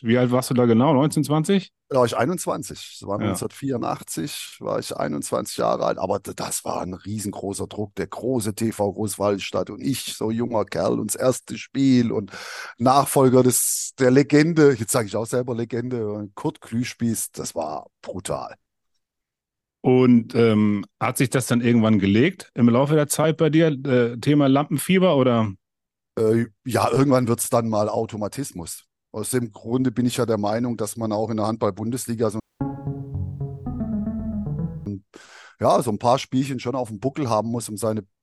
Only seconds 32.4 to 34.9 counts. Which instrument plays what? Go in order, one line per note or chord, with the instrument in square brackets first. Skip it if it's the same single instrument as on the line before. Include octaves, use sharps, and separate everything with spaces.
[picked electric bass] C#3 C#4
C#3
F#2
C#3
E1 B3
A3
E1 G#3
A3
E1 A3
G#3
E1 D3
E3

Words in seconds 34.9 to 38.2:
ein, ja, so ein paar Spielchen schon auf dem Buckel haben muss, um seine